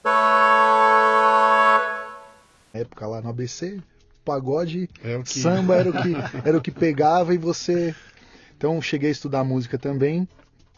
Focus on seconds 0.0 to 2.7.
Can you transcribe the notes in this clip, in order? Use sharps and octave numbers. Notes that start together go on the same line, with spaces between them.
A3 A4 B4 C#5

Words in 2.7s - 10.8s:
época lá no ABC, pagode, é que... samba era o que era o que pegava e você então cheguei a estudar música também